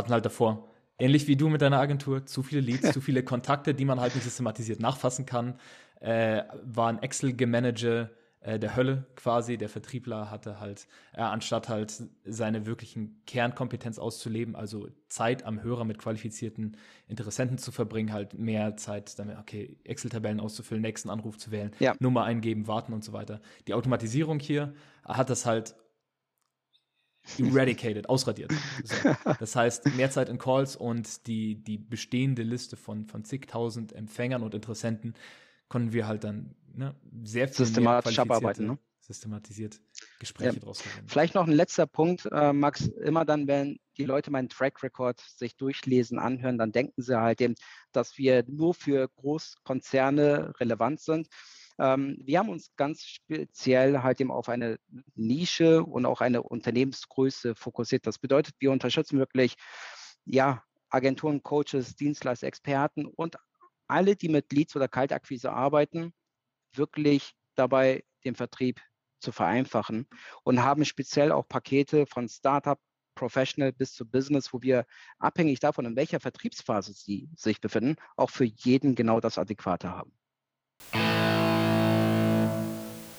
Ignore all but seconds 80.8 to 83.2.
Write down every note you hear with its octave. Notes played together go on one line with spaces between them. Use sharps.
A2 E3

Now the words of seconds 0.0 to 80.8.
hatten halt davor, ähnlich wie du mit deiner Agentur, zu viele Leads, zu viele Kontakte, die man halt nicht systematisiert nachfassen kann, äh, war ein Excel-Gemanage äh, der Hölle quasi. Der Vertriebler hatte halt, äh, anstatt halt seine wirklichen Kernkompetenz auszuleben, also Zeit am Hörer mit qualifizierten Interessenten zu verbringen, halt mehr Zeit damit, okay, Excel-Tabellen auszufüllen, nächsten Anruf zu wählen, ja. Nummer eingeben, warten und so weiter. Die Automatisierung hier hat das halt eradicated, ausradiert. So. Das heißt, mehr Zeit in Calls und die, die bestehende Liste von, von zigtausend Empfängern und Interessenten konnten wir halt dann ne, sehr viel systematisch abarbeiten, ne? systematisiert Gespräche ja. draus machen. Vielleicht noch ein letzter Punkt, äh, Max. Immer dann, wenn die Leute meinen Track Record sich durchlesen, anhören, dann denken sie halt eben, dass wir nur für Großkonzerne relevant sind. Ähm, wir haben uns ganz speziell halt eben auf eine Nische und auch eine Unternehmensgröße fokussiert. Das bedeutet, wir unterstützen wirklich, ja, Agenturen, Coaches, Dienstleister, Experten und alle, die mit Leads oder Kaltakquise arbeiten, wirklich dabei den Vertrieb zu vereinfachen und haben speziell auch Pakete von Startup, Professional bis zu Business, wo wir abhängig davon, in welcher Vertriebsphase sie sich befinden, auch für jeden genau das Adäquate haben.